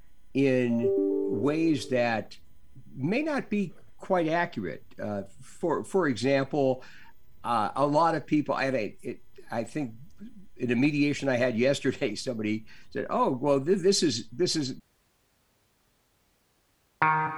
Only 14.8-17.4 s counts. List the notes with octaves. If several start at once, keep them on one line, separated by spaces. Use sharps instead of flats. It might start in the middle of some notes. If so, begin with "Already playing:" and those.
D#3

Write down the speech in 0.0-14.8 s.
in ways that may not be quite accurate. Uh, for for example, uh, a lot of people, I, it, I think in a mediation I had yesterday, somebody said, "Oh, well, th- this is this is